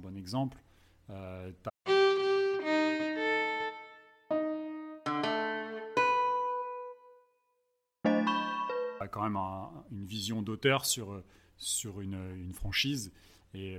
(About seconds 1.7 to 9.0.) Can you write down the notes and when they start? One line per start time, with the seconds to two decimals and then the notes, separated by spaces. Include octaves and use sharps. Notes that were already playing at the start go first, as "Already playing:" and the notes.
1.87 G4
2.21 G4
2.63 D#4
3.18 A4
4.31 D#4
5.06 D3
5.23 A3
5.97 B4
8.05 F#3 A3 D4 C5 D#5 A6
8.27 B5 C#6 G6 E7 G7
8.70 B4